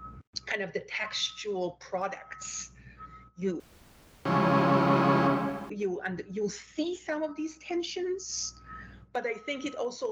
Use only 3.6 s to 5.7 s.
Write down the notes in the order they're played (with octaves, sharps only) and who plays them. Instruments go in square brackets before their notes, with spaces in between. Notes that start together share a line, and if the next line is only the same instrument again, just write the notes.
[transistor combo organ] C#3 E3 F3 G3 G#3 C#4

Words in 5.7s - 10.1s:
you and you'll see some of these tensions, but I think it also